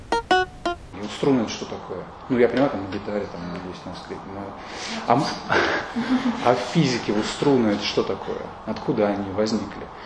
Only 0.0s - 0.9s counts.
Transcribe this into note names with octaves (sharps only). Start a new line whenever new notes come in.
A#4
F#4
F4